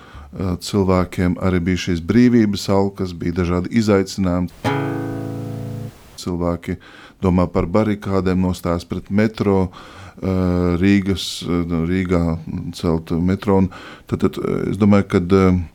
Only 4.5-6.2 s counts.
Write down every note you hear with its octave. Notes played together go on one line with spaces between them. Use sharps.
A2 C#3 E3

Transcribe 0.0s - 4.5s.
cilvēkiem arī bija šīs brīvības alkas, bija dažādi izaicinājumi.